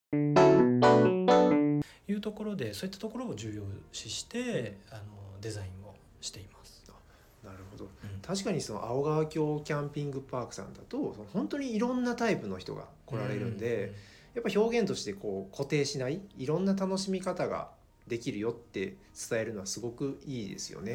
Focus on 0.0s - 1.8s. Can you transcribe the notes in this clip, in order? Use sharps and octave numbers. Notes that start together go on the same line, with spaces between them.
D3
F#3 C#4 E4 A4
B2
A3 D4 F#4 B4
F#3
B3 D4 A4
D3